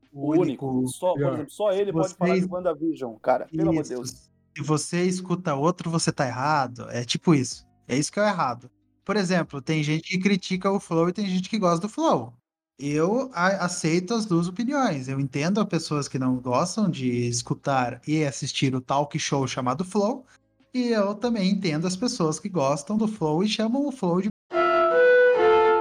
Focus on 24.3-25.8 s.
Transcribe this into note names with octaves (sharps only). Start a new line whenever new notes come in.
F4 E5
B4
F4 A4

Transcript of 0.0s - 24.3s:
o, o único. Só, por exemplo, só ele pode Vocês- falar de WandaVision, cara. Pelo amor de. Deus. Se você escuta outro, você tá errado. É tipo isso. É isso que é o errado. Por exemplo, tem gente que critica o Flow e tem gente que gosta do Flow. Eu aceito as duas opiniões. Eu entendo as pessoas que não gostam de escutar e assistir o talk show chamado Flow. E eu também entendo as pessoas que gostam do Flow e chamam o Flow de